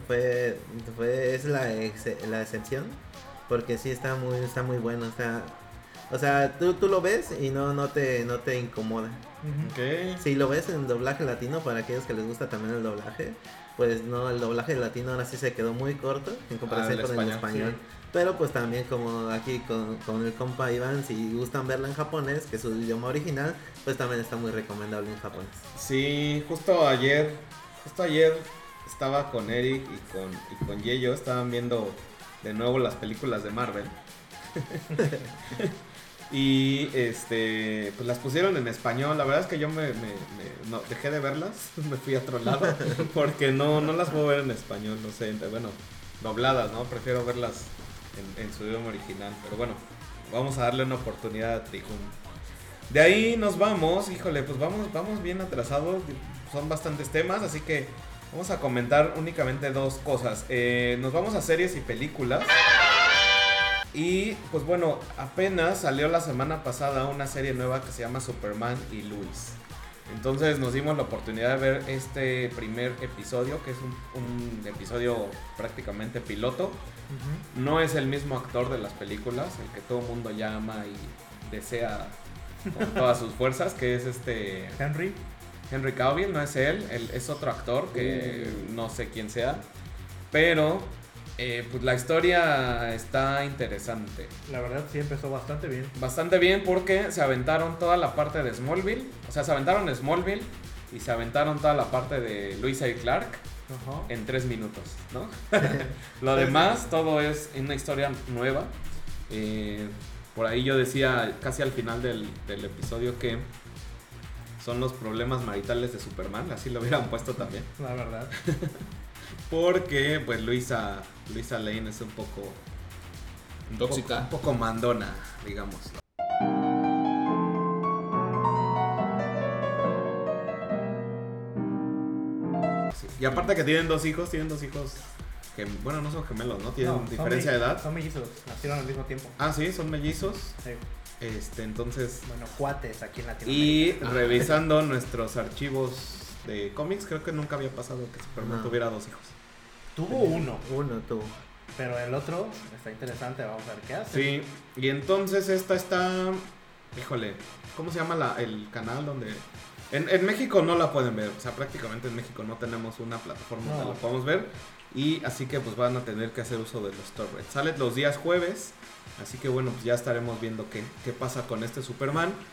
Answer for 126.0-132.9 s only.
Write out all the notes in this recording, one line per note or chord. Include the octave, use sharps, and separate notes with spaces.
F5
F#5
C3 D#3 G3 A#3 G5
F#5
G5
G#5
D3 F3 A3 C6
C6
C#6
B2 F#3 A3 C#6
C6
A#5
B5
F#5
B2 G3 A#3 E5
D5
D5
C#5
C#5
C#5
D3 F#3 A#3 C5
C#5
D#5
E5
E5
B2 G3 A#3 D#5
C3 D#3 G3 A#3
C#3 F3 A#3
F5
E5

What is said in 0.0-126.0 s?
fue, fue es la, ex- la excepción porque sí está muy está muy bueno, está o sea, tú, tú lo ves y no no te no te incomoda. Ujú. Ok. Si lo ves en doblaje latino para aquellos que les gusta también el doblaje, pues no, el doblaje latino ahora sí se quedó muy corto en comparación Ah, el con el español, español. Pero pues también como aquí con, con el compa Iván, si gustan verla en japonés, que es su idioma original, pues también está muy recomendable en japonés. Sí, justo ayer, justo ayer estaba con Eric y con, y con Yeyo, estaban viendo de nuevo las películas de Marvel. y este, pues las pusieron en español. La verdad es que yo me, me- me- no, dejé de verlas, me fui a otro lado, porque no, no las puedo ver en español, no sé, bueno, dobladas, ¿no? Prefiero verlas en, su idioma original. Pero bueno, vamos a darle una oportunidad a Trihun. De ahí nos vamos, híjole, pues vamos, vamos bien atrasados, son bastantes temas, así que vamos a comentar únicamente dos cosas. Eh, nos vamos a series y películas. Y pues bueno, apenas salió la semana pasada una serie nueva que se llama Superman y Luis. Entonces nos dimos la oportunidad de ver este primer episodio, que es un, un episodio prácticamente piloto. No es el mismo actor de las películas, el que todo el mundo llama y desea con todas sus fuerzas, que es este Henry, Henry Cavill, no es él, él es otro actor que no sé quién sea, pero eh, pues la historia está interesante. la verdad sí empezó bastante bien. Bastante bien porque se aventaron toda la parte de Smallville, o sea, se aventaron Smallville y se aventaron toda la parte de Luisa y Clark en tres minutos, ¿no? Lo demás, todo es una historia nueva. Eh, por ahí yo decía casi al final del, del episodio que son los problemas maritales de Superman, así lo hubieran puesto también. La verdad. Porque pues Luisa, Luisa Lane es un poco... un Tóxica. poco- Un poco mandona, digámoslo